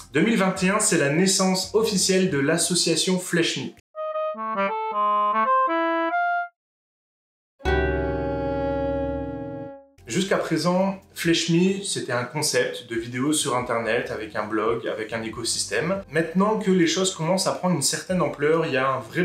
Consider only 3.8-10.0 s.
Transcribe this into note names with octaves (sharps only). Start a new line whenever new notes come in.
D#5
D#5
A3
G3
A4
G#3
A3
C5
E4
F5
C#2 A2 C3 D#3 C#4 F#4 G4